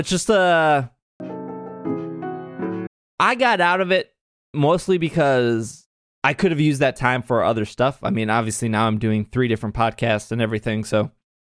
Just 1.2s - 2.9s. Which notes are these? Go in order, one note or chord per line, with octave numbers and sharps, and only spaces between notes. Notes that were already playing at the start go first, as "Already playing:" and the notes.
Already playing: C3 F#3 D#4
A4
A4
A4
C3 E3 G#4
F#4
A2 F#3